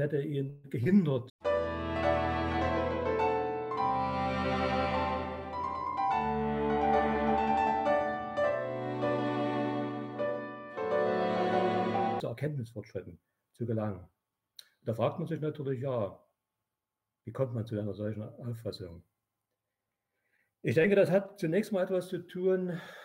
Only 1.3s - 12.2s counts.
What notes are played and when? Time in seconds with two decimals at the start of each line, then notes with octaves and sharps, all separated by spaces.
1.45 E2 B2 A3 E4 B4 D5
1.96 E5
2.03 D5 F#5
2.52 F#5
2.61 C5 E5
2.76 B4
2.90 B4
3.05 A4 C5
3.19 F#5 A5
3.71 C6
3.77 E2 C3 G3 C4 G4 G5 B5
4.94 A5 C6
5.53 B5
5.64 C6
5.75 B5
5.86 C6
5.97 G5 B5
6.10 D2 D3 A3 F#5 A5
6.70 F#5
6.81 G5
6.93 D5 F#5
7.27 G5
7.38 A5
7.47 G5
7.57 A5
7.66 E5 G5
7.85 D5 F#5
8.37 D5
8.44 B2 A3 D4 F#4 C5 E5
9.02 B4 D5
10.18 B4 D5
10.76 A2 F#3 B3 F#4 A4 C5
10.91 B4 D5
11.06 C5 E5
11.20 C5 E5
11.35 F#5
11.44 E5
11.52 D5 F#5
11.93 E5 G5